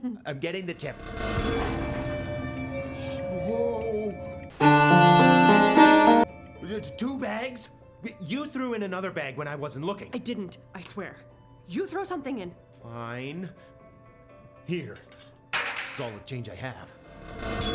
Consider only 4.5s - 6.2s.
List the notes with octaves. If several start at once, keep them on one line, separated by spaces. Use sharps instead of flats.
D3 D4
F3
C4
G#3
D4 D#4
A#3